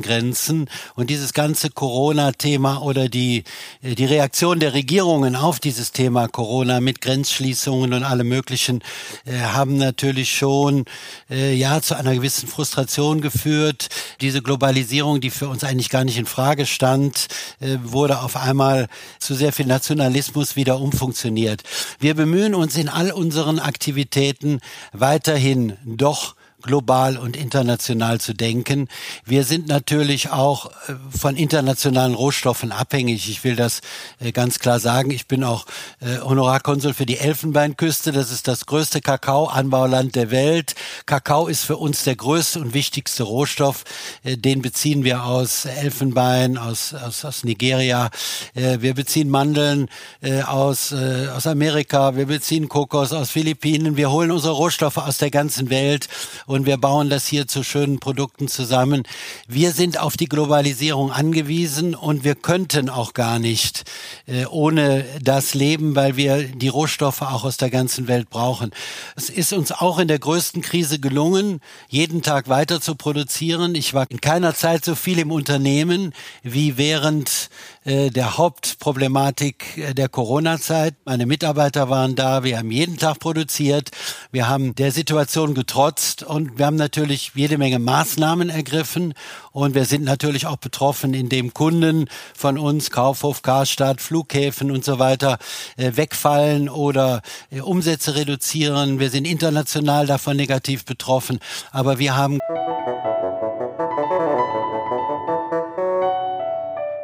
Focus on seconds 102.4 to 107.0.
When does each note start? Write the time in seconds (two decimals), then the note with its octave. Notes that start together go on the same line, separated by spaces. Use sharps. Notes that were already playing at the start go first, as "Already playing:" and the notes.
Already playing: E5
102.49 E3
102.55 F#5
102.67 E3
102.70 A5
102.79 F#5
102.86 B2
103.04 A2 E5
103.22 F#2
103.42 A2
103.60 B2
103.79 E3 A5
103.91 B5
103.97 D3
104.03 A5
104.10 F#3
104.15 E3 B5
104.26 D3 A5
104.35 B2
104.38 B5
104.50 A2 A5
104.62 B5
104.72 A2
104.75 A5
104.86 B2 B5
104.98 A5
105.09 D3
105.27 E3 A5
105.52 E3
105.77 F#3
106.02 F#5
106.39 E5
106.77 D5